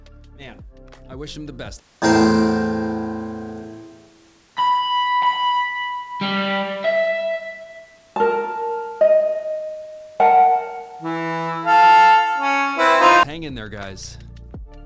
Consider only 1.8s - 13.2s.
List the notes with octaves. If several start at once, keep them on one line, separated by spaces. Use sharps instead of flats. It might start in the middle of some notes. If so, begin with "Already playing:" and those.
E2 A2 C4 A#4 C5 G5
B5
B5
G3
E5
A#4 A5
D#5
A#4 F#5 A5
E3
A4 F5
C#4
C4 E4 B4
D#4 F4 C5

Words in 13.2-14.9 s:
Hang in there, guys.